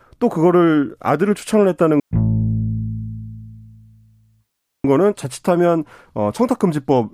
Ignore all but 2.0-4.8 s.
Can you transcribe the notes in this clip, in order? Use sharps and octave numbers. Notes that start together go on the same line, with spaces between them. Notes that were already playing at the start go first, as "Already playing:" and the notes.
A1 A2